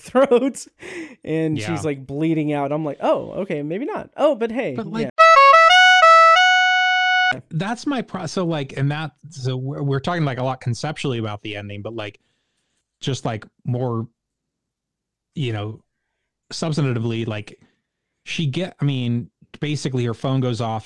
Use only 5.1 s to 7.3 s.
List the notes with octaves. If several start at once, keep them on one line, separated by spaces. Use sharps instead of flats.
E5
C#5
E5
F#5
E5
F#5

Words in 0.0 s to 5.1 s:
throat and Yeah. she's like bleeding out I'm like oh okay maybe not oh but hey But like